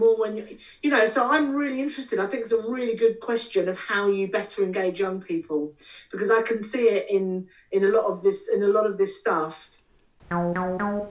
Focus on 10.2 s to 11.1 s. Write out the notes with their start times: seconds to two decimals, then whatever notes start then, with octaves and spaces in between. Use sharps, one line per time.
10.31 F3
10.55 F#3
10.79 G#3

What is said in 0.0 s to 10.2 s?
more when you, you know. So, I'm really interested. I think it's a really good question of how you better engage young people, because I can see it in in a lot of this in a lot of this stuff.